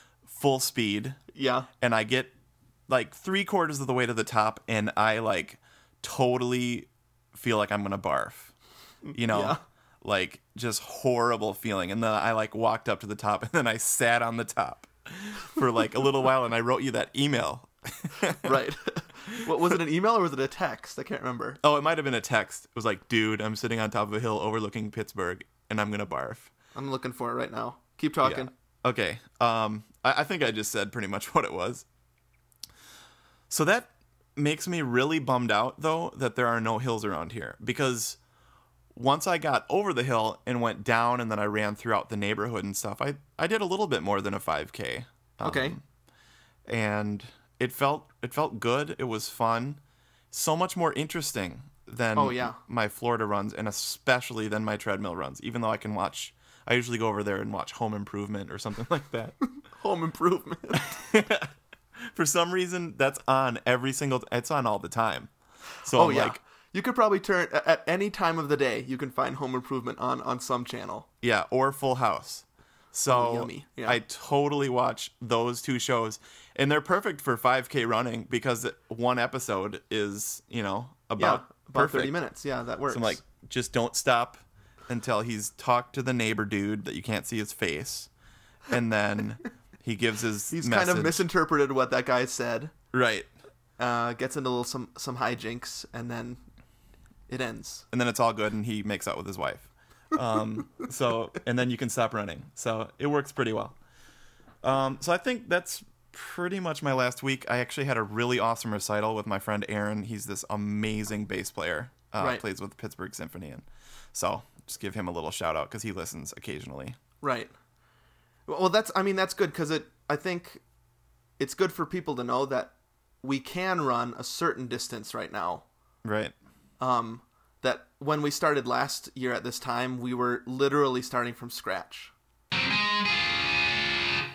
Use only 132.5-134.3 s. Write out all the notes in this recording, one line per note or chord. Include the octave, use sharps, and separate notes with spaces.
F#3 C4
G#3
F4 G#4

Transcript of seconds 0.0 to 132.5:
full speed, Yeah. and I get like three quarters of the way to the top, and I like totally feel like I'm gonna barf, you know. Yeah. Like just horrible feeling, and then I like walked up to the top, and then I sat on the top for like a little while, and I wrote you that email Right. what was it? An email or was it a text? I can't remember. Oh, it might have been a text. It was like, dude, I'm sitting on top of a hill overlooking Pittsburgh and I'm gonna barf. I'm looking for it right now. Keep talking. Okay. Um, I, I think I just said pretty much what it was. So that makes me really bummed out though that there are no hills around here because once I got over the hill and went down and then I ran throughout the neighborhood and stuff, I I did a little bit more than a 5K. Um, Okay. and it felt it felt good. It was fun, so much more interesting than Oh, yeah. my Florida runs, and especially than my treadmill runs. Even though I can watch, I usually go over there and watch Home Improvement or something like that. Home improvement. For some reason, that's on every single. It's on all the time. So oh I'm yeah. like, you could probably turn at any time of the day. You can find Home Improvement on on some channel. Yeah, or Full House. So Oh, yummy. Yeah. I totally watch those two shows, and they're perfect for 5K running because one episode is you know Yeah, about about perfect. thirty minutes. Yeah, that works. So I'm like, just don't stop until he's talked to the neighbor dude that you can't see his face, and then he gives his he's message. kind of misinterpreted what that guy said. right, Uh, gets into a little some some hijinks, and then it ends. and then it's all good, and he makes out with his wife. Um, so and then you can stop running. So it works pretty well. Um, so I think that's pretty much my last week. I actually had a really awesome recital with my friend Aaron. He's this amazing bass player. Uh, Right. Plays with the Pittsburgh Symphony, and so just give him a little shout out because he listens occasionally. Right. Well, well, that's I mean that's good because it I think it's good for people to know that we can run a certain distance right now. Right. Um, that when we started last year at this time, we were literally starting from scratch.